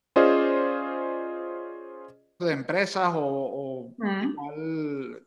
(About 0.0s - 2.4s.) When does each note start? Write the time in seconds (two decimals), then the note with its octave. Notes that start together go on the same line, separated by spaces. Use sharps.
0.16 C#4 F4 G#4 C5 D5 D#5